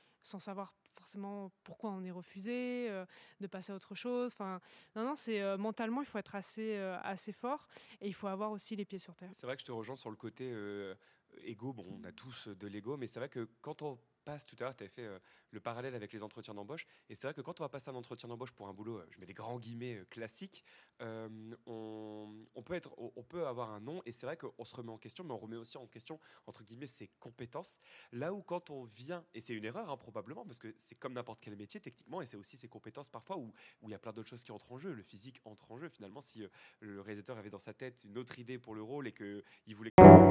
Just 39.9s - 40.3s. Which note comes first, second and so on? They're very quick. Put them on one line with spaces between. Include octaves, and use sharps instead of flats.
F#3 G2 E3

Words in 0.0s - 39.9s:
sans savoir forcément pourquoi on est refusé, euh, de passer à autre chose. Enfin, non, non, c'est euh, mentalement, il faut être assez, euh, assez fort et il faut avoir aussi les pieds sur terre. C'est vrai que je te rejoins sur le côté euh, égo. Bon, on a tous de l'ego, mais c'est vrai que quand on passe, tout à l'heure, tu as fait euh, le parallèle avec les entretiens d'embauche, et c'est vrai que quand on va passer un entretien d'embauche pour un boulot, euh, je mets des grands guillemets euh, classiques, on, peut avoir un nom, et c'est vrai qu'on se remet en question, mais on remet aussi en question, entre guillemets, ses compétences. Là où quand on vient, et c'est une erreur hein, probablement, parce que c'est comme n'importe quel métier techniquement, et c'est aussi ses compétences parfois, où il y a plein d'autres choses qui entrent en jeu. Le physique entre en jeu finalement. Si le réalisateur avait dans sa tête une autre idée pour le rôle et qu'il voulait